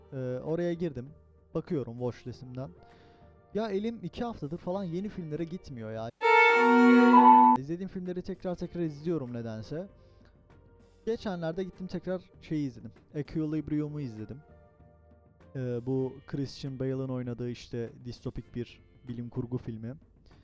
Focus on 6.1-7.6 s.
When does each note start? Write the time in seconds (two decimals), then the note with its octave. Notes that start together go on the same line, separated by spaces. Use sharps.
6.22 A4 A#4 A5
6.54 B3 F#4
7.13 A5 B5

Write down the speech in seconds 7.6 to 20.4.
İzlediğim filmleri tekrar tekrar izliyorum nedense. Geçenlerde gittim tekrar şeyi izledim. Equilibrium'u izledim. Ee, bu Christian Bale'ın oynadığı işte distopik bir bilim kurgu filmi.